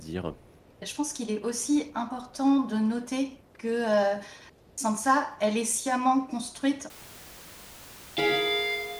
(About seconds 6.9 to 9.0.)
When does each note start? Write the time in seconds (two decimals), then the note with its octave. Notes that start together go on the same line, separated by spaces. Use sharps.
8.18 G#4 A#4 F5 B5